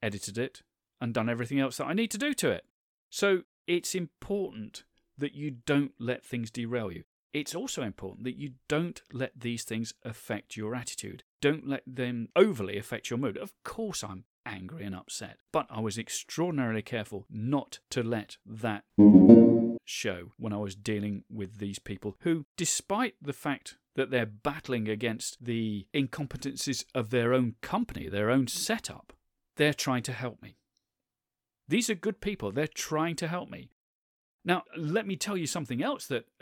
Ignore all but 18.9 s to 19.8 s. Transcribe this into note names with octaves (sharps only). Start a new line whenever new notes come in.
G#2
F#2
A#2